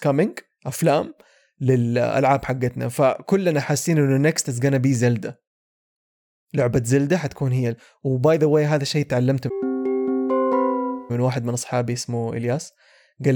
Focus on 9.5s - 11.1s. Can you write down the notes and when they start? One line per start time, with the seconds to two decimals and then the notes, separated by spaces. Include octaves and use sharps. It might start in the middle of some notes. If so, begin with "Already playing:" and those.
Already playing: G4
9.62 C4
9.85 G4
10.07 C4
10.29 G4 C5 C6
10.52 C4 B4 B5